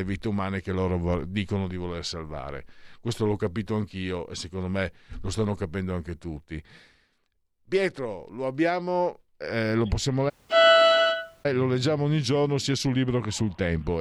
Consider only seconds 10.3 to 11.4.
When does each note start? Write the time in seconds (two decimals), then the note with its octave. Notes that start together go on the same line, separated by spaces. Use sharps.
10.53 E5 F#6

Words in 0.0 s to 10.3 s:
vite umane che loro dicono di voler salvare. Questo l'ho capito anch'io e secondo me lo stanno capendo anche tutti. Pietro, lo abbiamo, eh, lo, possiamo,